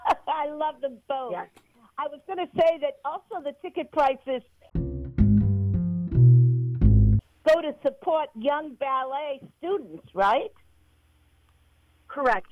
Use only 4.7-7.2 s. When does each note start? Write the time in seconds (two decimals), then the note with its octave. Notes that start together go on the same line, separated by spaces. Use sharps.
4.75 C#2 C3
5.18 G#1 G#3
5.40 G2 D3
5.74 F3
6.11 B2 E4
6.81 G#1 C#2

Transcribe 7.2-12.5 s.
go to support young ballet students, right? Correct.